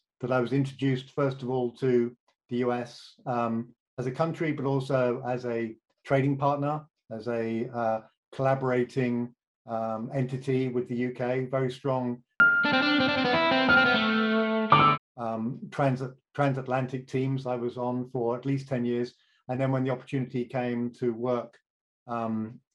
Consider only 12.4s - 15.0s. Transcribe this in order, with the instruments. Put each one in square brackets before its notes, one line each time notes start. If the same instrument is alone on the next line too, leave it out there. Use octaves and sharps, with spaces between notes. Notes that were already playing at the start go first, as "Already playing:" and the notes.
Already playing: [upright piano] F6
[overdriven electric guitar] D4
C4
D4
C4
D4
C4
B3
E4
C4
[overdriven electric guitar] B3 [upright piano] F6
[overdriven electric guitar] C4
B3
A3
[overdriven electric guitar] D3 [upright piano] D6
[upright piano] E6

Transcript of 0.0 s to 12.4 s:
that I was introduced, first of all, to the US um, as a country, but also as a trading partner, as a uh, collaborating um, entity with the UK, very strong